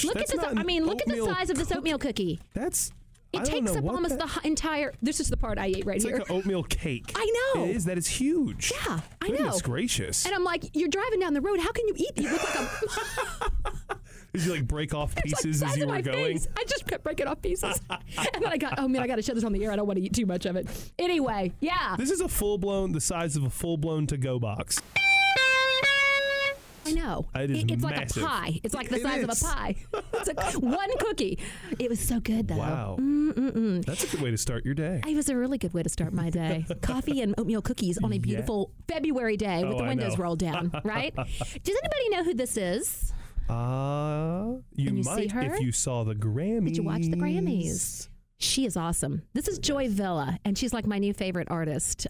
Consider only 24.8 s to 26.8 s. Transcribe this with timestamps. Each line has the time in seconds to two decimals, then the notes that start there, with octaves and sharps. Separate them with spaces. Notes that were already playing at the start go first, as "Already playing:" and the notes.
24.97 G5
25.37 C5
25.84 C#5